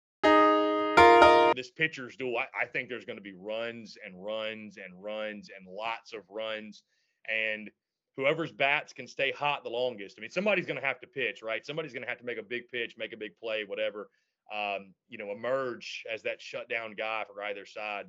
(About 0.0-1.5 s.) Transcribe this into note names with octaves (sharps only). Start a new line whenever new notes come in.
D#4 G#4
F4 A#4
A#4 D#5